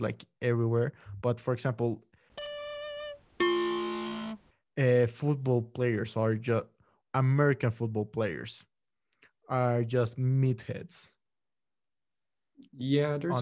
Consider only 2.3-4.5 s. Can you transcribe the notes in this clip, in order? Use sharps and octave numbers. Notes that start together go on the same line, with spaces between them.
D5
A3 F4 C6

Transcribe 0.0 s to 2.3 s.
like everywhere. But for example,